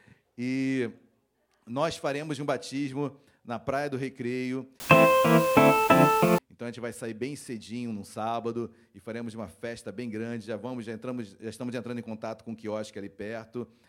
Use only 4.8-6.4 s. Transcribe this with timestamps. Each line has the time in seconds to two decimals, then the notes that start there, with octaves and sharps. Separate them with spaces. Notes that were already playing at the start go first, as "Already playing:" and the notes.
4.91 E3 A3 C4 E4 C5
5.25 E3 A#3 E4
5.57 D3 A3 C4 E4 A4
5.90 D3 F3 C4 E4 A4
6.22 F3 A3